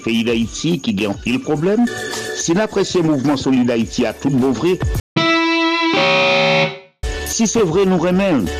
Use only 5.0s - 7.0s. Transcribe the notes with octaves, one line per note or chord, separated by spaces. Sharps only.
E4
G4 C#5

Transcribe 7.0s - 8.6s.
si c'est vrai nous remet,